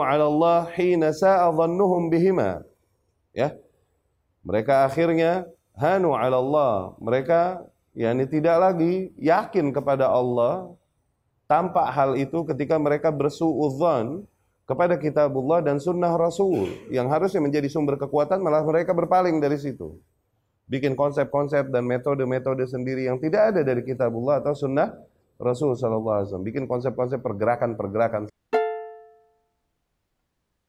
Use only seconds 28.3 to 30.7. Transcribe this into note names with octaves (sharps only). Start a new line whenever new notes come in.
A4 F5